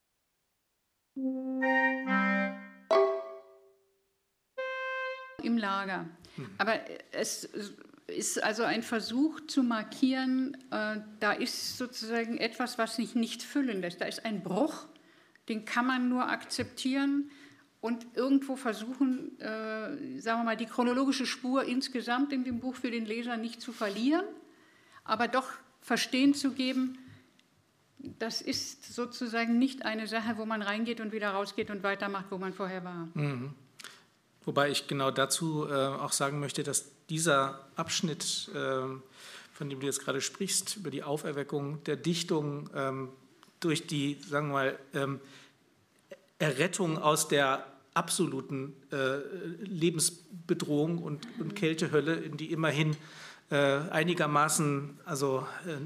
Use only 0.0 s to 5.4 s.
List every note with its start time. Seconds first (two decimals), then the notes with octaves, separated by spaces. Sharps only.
1.17 C4
1.62 C5 G5 A#5
2.07 G3 C4
2.91 G4 C#5 E5
4.58 C5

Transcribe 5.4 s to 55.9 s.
im Lager. Hm. Aber es ist also ein Versuch zu markieren, äh, da ist sozusagen etwas, was sich nicht füllen lässt. Da ist ein Bruch, den kann man nur akzeptieren und irgendwo versuchen, äh, sagen wir mal, die chronologische Spur insgesamt in dem Buch für den Leser nicht zu verlieren, aber doch verstehen zu geben, das ist sozusagen nicht eine Sache, wo man reingeht und wieder rausgeht und weitermacht, wo man vorher war. Mhm. Wobei ich genau dazu äh, auch sagen möchte, dass dieser Abschnitt, äh, von dem du jetzt gerade sprichst, über die Auferweckung der Dichtung ähm, durch die, sagen wir mal, ähm, Errettung aus der absoluten äh, Lebensbedrohung und, und, Kältehölle, in die immerhin einigermaßen, also äh,